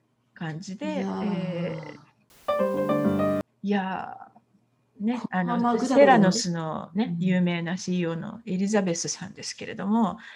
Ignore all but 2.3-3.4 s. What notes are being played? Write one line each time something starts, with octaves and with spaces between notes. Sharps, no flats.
D5
G3 C5
D3 C5
D3 D5
G2
D#5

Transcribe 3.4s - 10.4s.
いやー ね、あのぐだぐだねセラノスの、ねうん有名な CEO のエリザベスさんですけれども、